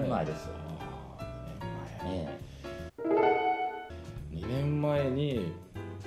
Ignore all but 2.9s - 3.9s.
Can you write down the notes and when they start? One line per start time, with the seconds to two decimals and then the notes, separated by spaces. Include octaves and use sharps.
2.98 A#4
3.05 E4
3.11 G#4
3.17 A4
3.23 F#5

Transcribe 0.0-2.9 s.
2年前です。あー2年前。ね